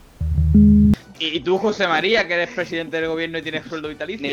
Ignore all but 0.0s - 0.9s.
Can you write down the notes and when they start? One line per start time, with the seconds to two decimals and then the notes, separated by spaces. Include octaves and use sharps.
0.21 D#2
0.38 D#2
0.55 G#3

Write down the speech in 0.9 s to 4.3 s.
Y tú, José María, que eres presidente del gobierno y tienes sueldo vitalicio.